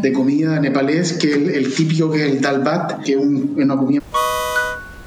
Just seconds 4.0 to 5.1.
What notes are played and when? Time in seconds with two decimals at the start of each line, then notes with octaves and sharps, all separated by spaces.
4.14 B4 D#5 C#6
4.56 F#6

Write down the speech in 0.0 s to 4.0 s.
de comida nepalés, que es el, típico que es el dalbat, que es una comida